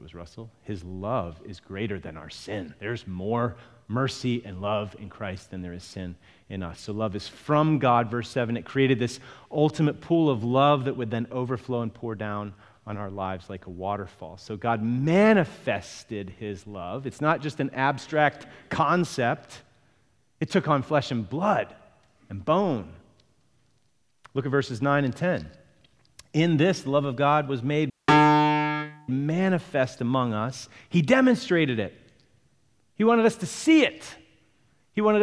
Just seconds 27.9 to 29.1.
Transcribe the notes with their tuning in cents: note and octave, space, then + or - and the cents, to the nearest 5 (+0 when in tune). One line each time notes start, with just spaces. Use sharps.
D3 +40